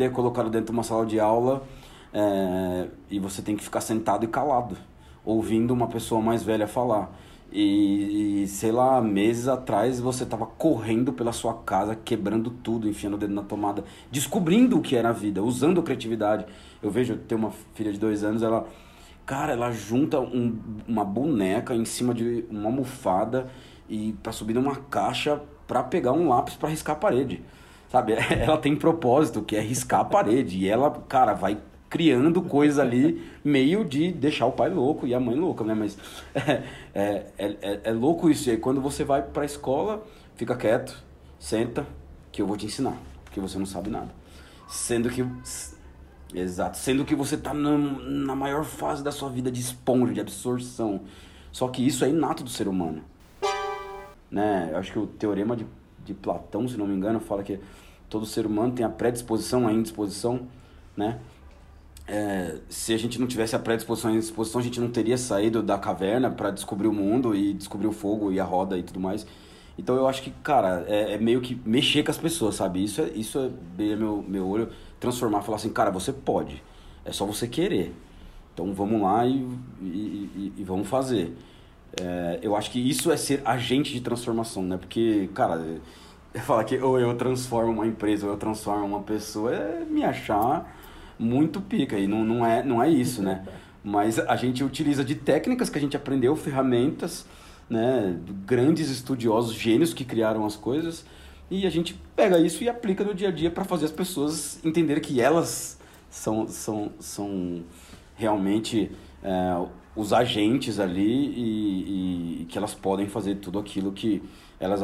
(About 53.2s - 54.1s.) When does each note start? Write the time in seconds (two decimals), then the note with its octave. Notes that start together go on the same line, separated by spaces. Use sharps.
53.42 G4 G#4 D5 G5 B5 D6